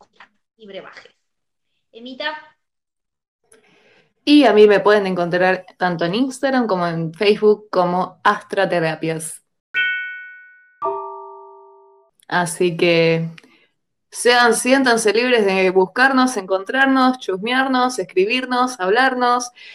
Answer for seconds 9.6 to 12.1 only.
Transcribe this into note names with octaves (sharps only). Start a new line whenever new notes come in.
F#6 A#6 C#7 D7 E7 G7
G4 E5 A5 A#5 D6